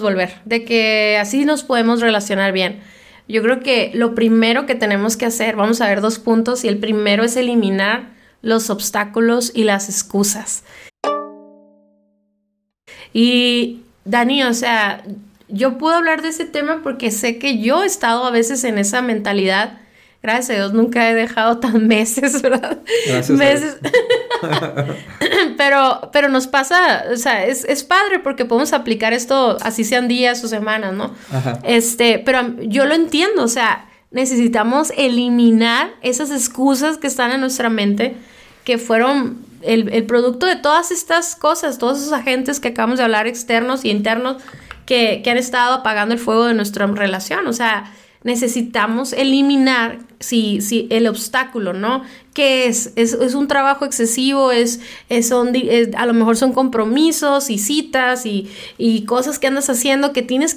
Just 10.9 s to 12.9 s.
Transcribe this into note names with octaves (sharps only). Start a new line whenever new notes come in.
G#3 D4 D5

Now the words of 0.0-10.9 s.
volver, de que así nos podemos relacionar bien. Yo creo que lo primero que tenemos que hacer, vamos a ver dos puntos y el primero es eliminar los obstáculos y las excusas.